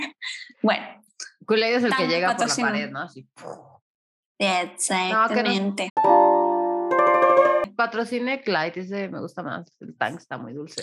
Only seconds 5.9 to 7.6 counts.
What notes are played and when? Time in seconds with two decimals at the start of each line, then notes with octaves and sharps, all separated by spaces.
5.97 A5
6.04 G3 D4 F4 A#5
6.91 C5
6.99 D5
7.07 C5
7.14 D5
7.22 C5
7.29 D5
7.37 C5
7.45 D5